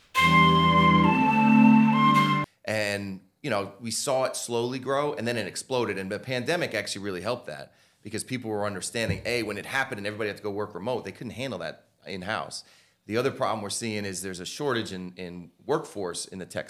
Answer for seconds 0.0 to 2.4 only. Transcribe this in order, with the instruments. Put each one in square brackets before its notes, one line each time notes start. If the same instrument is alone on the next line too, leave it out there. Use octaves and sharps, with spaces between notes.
[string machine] E2 E3 G3 D4 [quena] C6
[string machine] D3 A3 C4 [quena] A5
[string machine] D3 G3 D4 [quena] C6
[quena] C6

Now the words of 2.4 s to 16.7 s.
And, you know, we saw it slowly grow and then it exploded. And the pandemic actually really helped that because people were understanding, A, when it happened and everybody had to go work remote, they couldn't handle that in-house. The other problem we're seeing is there's a shortage in, in workforce in the tech